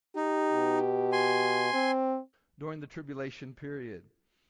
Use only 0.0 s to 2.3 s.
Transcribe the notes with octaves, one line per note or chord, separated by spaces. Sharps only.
D#4 G4
B2
G#5 C6
C4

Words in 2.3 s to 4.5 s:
during the tribulation period.